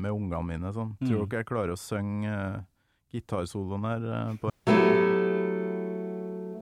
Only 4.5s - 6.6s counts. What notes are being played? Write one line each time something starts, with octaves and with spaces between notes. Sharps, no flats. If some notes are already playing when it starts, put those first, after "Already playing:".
F#3 A3 B3 E4 G4